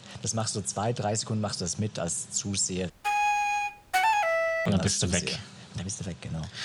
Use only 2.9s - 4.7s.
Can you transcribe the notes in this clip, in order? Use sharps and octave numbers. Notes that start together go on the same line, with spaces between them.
G#5
F#5
A5
G#5
E5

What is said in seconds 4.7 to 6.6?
Und dann bist du weg. Dann bist du weg, genau.